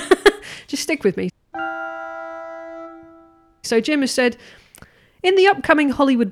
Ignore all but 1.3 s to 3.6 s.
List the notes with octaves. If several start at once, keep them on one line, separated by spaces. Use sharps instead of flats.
E4 G5 F6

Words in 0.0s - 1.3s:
just stick with me.